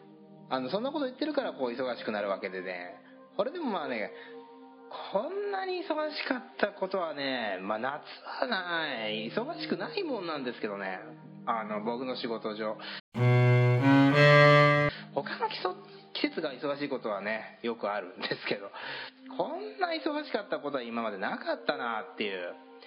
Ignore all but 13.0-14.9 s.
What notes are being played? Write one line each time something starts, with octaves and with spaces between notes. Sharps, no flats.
B2
C#3
D3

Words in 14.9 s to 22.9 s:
他の季節季節が忙しいことはね、よくあるんですけど、こんな忙しかったことは今までなかったなっていう、